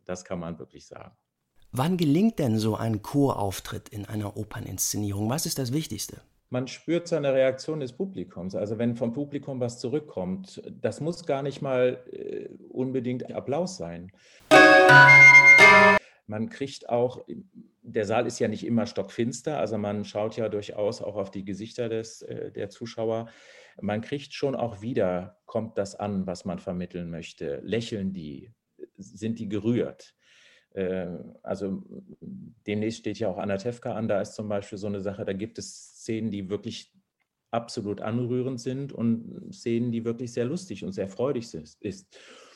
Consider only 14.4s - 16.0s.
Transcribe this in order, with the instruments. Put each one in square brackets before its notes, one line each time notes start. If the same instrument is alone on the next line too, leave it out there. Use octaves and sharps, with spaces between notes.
[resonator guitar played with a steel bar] D#4 F#4 C#5
[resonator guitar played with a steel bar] C#3 [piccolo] F#6
[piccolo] C7
[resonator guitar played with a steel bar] G#2 G3 G#3